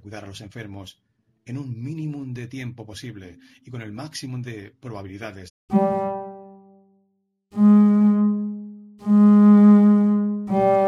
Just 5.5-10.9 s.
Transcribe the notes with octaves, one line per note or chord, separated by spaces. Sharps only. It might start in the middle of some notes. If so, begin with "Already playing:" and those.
G3
G#3
G#3
G3